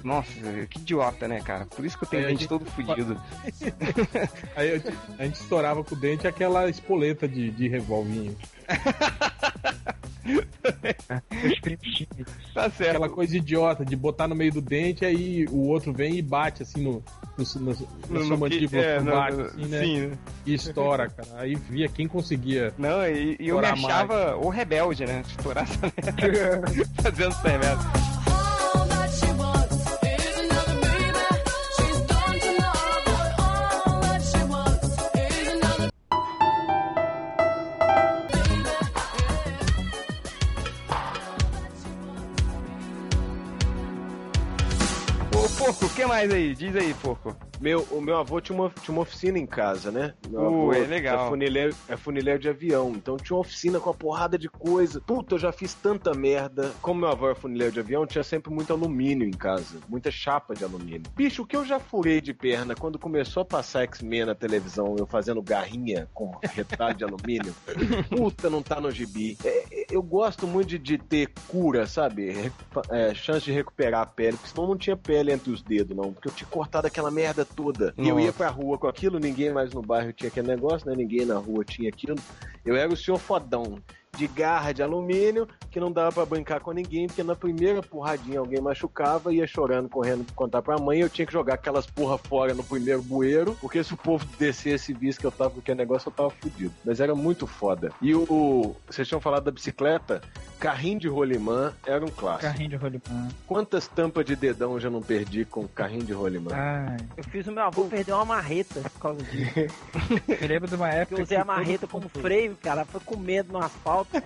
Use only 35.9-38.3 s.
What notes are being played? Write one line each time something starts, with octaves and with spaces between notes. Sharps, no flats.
B5
A5
G5
E5
E5
E5
G5
E5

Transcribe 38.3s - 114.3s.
Mais aí? Diz aí, Porco. Meu, o meu avô tinha uma, tinha uma oficina em casa, né? Meu Uh, avô é legal. É funileiro, é funileiro de avião. Então tinha uma oficina com uma porrada de coisa. Puta, eu já fiz tanta merda. Como meu avô é funileiro de avião, tinha sempre muito alumínio em casa. Muita chapa de alumínio. Bicho, o que eu já furei de perna quando começou a passar X-Men na televisão, eu fazendo garrinha com retalho de alumínio. Puta, não tá no gibi. É, é, eu gosto muito de, de ter cura, sabe? É, chance de recuperar a pele, porque senão não tinha pele entre os dedos, não. Porque eu tinha cortado aquela merda toda. E eu Nossa. ia pra rua com aquilo, ninguém mais no bairro tinha aquele negócio, né? Ninguém na rua tinha aquilo. Eu era o senhor fodão. De garra de alumínio, que não dava pra brincar com ninguém, porque na primeira porradinha alguém machucava, ia chorando, correndo pra contar pra mãe, eu tinha que jogar aquelas porra fora no primeiro bueiro, porque se o povo descesse e visse que eu tava com aquele negócio, eu tava fudido. Mas era muito foda. E o. o- vocês tinham falado da bicicleta? Carrinho de rolimã era um clássico. Carrinho de rolimã. Quantas tampas de dedão eu já não perdi com carrinho de rolimã? Ai. Eu fiz o meu avô perder uma marreta por causa disso. Me lembro de uma época. Eu usei a marreta como freio, cara. Foi com medo no asfalto.